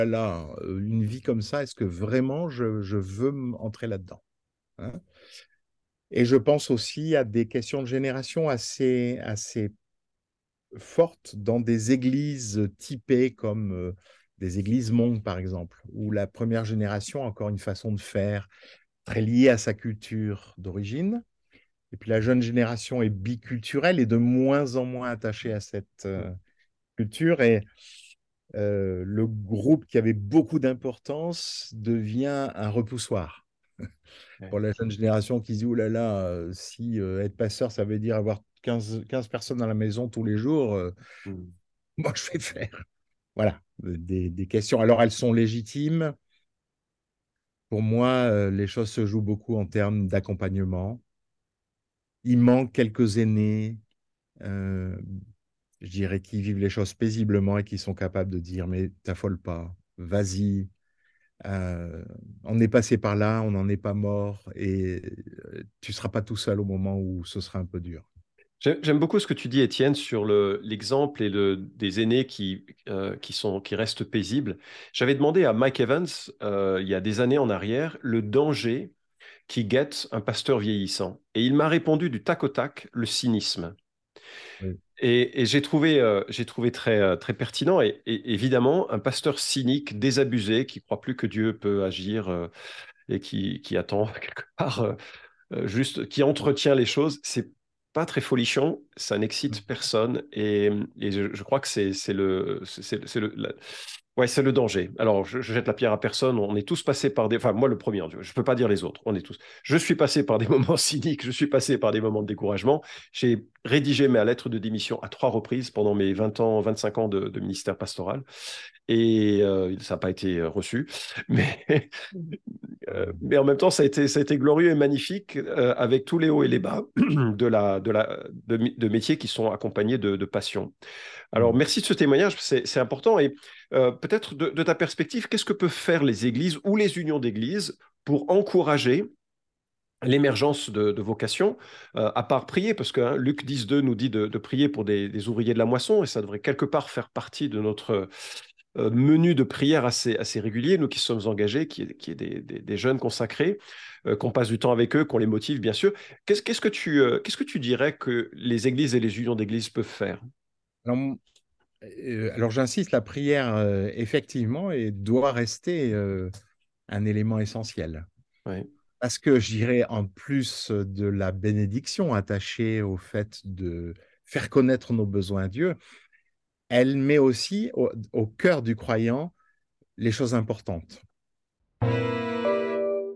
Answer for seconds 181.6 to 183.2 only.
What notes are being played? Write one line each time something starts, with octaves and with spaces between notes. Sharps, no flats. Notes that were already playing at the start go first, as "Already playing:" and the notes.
G2 A#2 A#3 C4 E4 B4
G4 D5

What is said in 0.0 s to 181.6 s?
là, une vie comme ça, est-ce que vraiment je, je veux entrer là-dedans hein? Et je pense aussi à des questions de génération assez, assez fortes dans des églises typées comme euh, des églises mondes, par exemple, où la première génération a encore une façon de faire très liée à sa culture d'origine. Et puis la jeune génération est biculturelle et de moins en moins attachée à cette euh, culture. Et euh, le groupe qui avait beaucoup d'importance devient un repoussoir. Pour la jeune génération qui dit, oh là là, euh, si euh, être passeur, ça veut dire avoir 15, 15 personnes dans la maison tous les jours, hmm. moi, je vais faire. Voilà, des, des, questions. Alors, elles sont légitimes. Pour moi, les choses se jouent beaucoup en termes d'accompagnement. Il manque quelques aînés, je dirais, qui vivent les choses paisiblement et qui sont capables de dire, mais t'affole pas, vas-y, euh, on est passé par là, on n'en est pas mort et euh, tu seras pas tout seul au moment où ce sera un peu dur. J'aime beaucoup ce que tu dis, Étienne, sur l'exemple et le, des aînés qui, euh, qui, sont, qui restent paisibles. J'avais demandé à Mike Evans, il y a des années en arrière, le danger qui guette un pasteur vieillissant. Et il m'a répondu du tac au tac, le cynisme. Et, j'ai trouvé, euh, j'ai trouvé très, euh, très pertinent. Et, évidemment, un pasteur cynique, désabusé, qui croit plus que Dieu peut agir euh, et qui, qui attend quelque part juste, qui entretient les choses, c'est pas très folichon, ça n'excite personne. Et, et je, je, crois que c'est, le, c'est, Ouais, c'est le danger. Alors, je, jette la pierre à personne. On est tous passés par des. Enfin, moi, le premier, je peux pas dire les autres. On est tous. Je suis passé par des moments cyniques. Je suis passé par des moments de découragement. J'ai rédigé ma lettre de démission à trois reprises pendant mes 20 ans, 25 ans de, de ministère pastoral. Et euh, ça n'a pas été reçu. Mais, euh, mais en même temps, ça a été, ça a été glorieux et magnifique euh, avec tous les hauts et les bas de la, de la, de, de métiers qui sont accompagnés de, de passion. Alors, merci de ce témoignage. C'est important. Et euh, peut-être de, ta perspective, qu'est-ce que peuvent faire les églises ou les unions d'églises pour encourager l'émergence de, de vocations, euh, à part prier, parce que hein, Luc 10.2 nous dit de, prier pour des, ouvriers de la moisson, et ça devrait quelque part faire partie de notre menu de prière assez, assez régulier, nous qui sommes engagés, qui est, qui est des, des, jeunes consacrés, qu'on passe du temps avec eux, qu'on les motive, bien sûr. Qu'est-ce qu'est-ce que tu qu'est-ce que tu dirais que les églises et les unions d'églises peuvent faire? Alors, alors j'insiste, la prière, effectivement, et doit rester un élément essentiel. Oui. Parce que je dirais, en plus de la bénédiction attachée au fait de faire connaître nos besoins à Dieu, elle met aussi au, cœur du croyant les choses importantes.